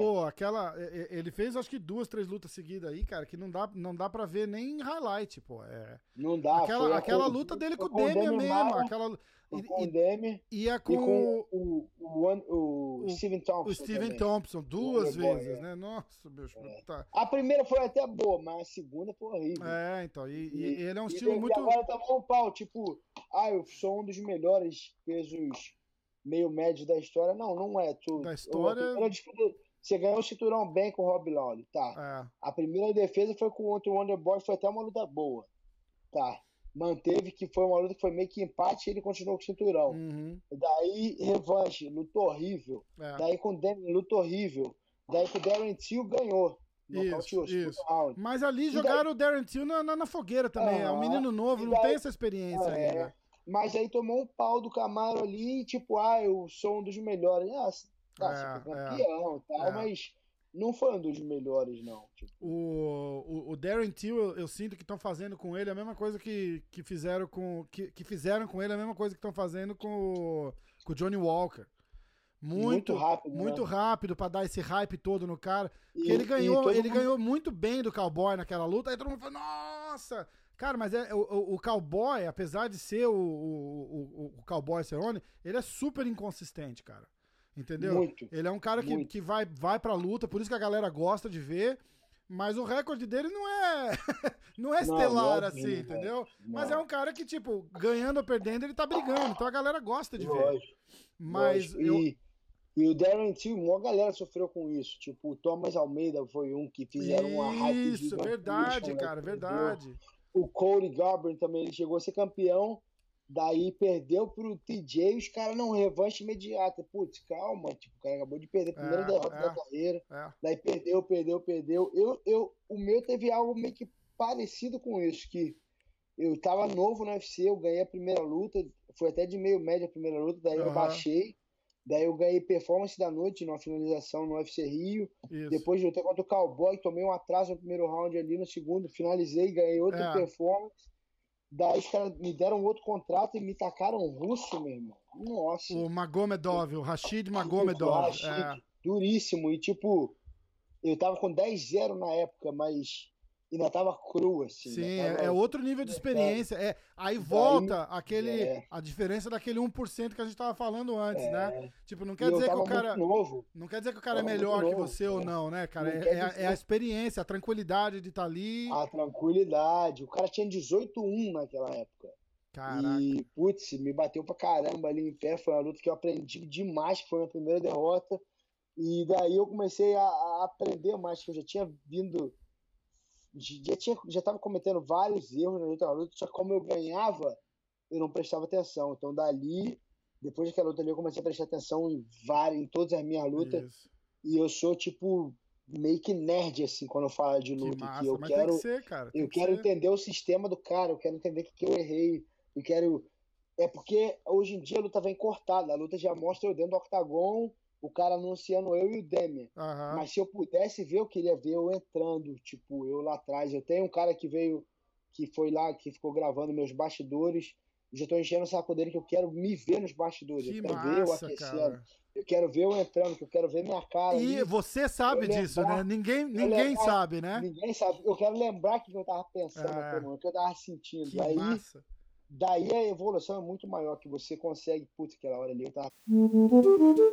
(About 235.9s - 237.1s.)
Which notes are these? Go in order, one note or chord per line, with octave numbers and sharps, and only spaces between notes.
A3
A3
B3
G4
D#4
A4